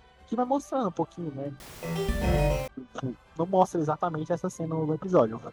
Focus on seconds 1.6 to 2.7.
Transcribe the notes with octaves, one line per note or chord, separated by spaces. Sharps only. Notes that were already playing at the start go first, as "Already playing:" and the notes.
E2
G4
A#3 D5
G1 C2 F2 A2 D3
D3 D#4
C4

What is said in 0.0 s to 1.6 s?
que vai mostrando um pouquinho, né?